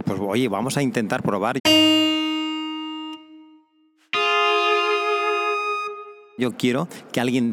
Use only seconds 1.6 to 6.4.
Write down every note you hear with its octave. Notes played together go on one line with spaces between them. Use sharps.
D#4
F4 G#4 D#6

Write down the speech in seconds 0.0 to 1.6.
pues oye, vamos a intentar probar,